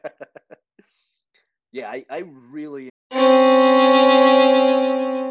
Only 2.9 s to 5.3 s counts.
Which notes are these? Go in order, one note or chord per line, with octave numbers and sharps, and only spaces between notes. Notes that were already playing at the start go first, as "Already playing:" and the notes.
C4 C#4